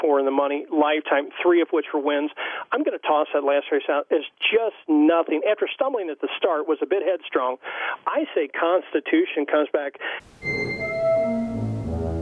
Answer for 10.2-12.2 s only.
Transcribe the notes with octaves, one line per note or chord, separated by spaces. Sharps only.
C7
E5
A#3
A1
E2